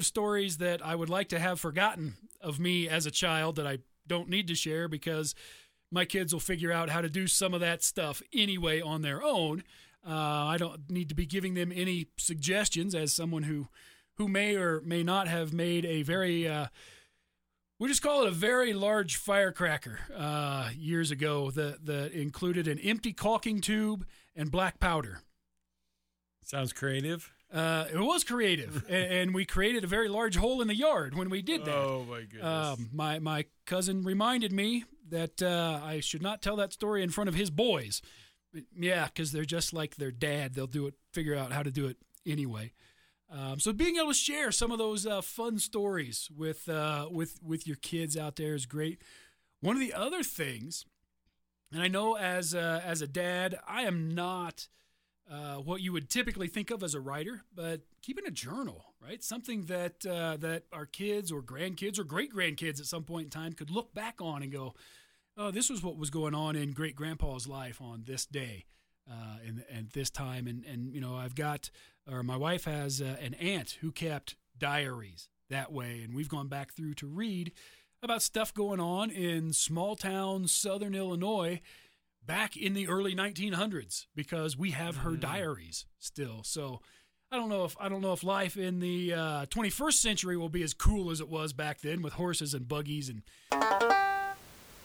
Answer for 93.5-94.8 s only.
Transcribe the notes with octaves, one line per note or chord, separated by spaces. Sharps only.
C#3
A3
G3
A#3
G4